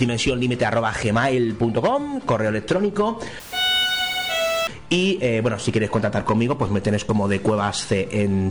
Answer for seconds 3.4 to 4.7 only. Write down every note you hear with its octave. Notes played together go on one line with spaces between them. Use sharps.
F#5
E5